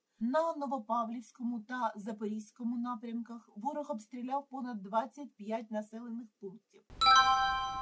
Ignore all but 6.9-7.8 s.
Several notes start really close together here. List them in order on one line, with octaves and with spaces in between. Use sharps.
E6 G5 G6 C6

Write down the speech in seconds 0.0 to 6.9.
На Новопавлівському та Запорізькому напрямках ворог обстріляв понад 25 населених пунктів.